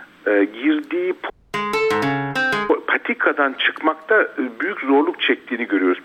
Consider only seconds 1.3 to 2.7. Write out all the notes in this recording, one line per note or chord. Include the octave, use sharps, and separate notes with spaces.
G#3
A4
G#2
C#3
C4
G#3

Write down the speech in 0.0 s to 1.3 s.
e, girdiği